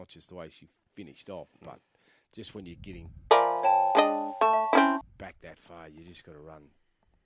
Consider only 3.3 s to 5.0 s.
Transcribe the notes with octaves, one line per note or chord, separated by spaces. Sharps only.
F3 A#4 D5 E5 G#5 B5
C#5 G5 A5
G#3 D4 D#5
A3 A5 C#6
E5
C4 C#4 E4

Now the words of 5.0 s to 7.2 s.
back that far, you just got to run